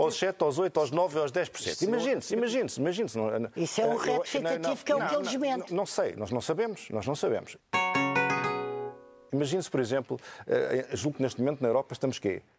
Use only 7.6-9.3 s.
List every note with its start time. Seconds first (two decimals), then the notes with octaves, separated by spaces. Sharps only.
7.73 F#3 C#5
7.94 C#3 C#5
8.15 F#3 B4
8.30 G#4
8.37 B2
8.44 G#4